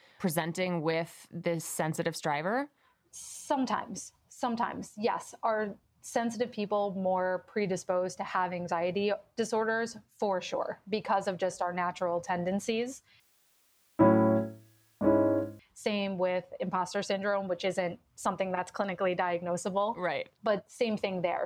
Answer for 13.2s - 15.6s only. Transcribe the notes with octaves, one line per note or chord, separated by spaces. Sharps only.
A2 F#3 C#4 E4
G#2 G#3 C#4 E4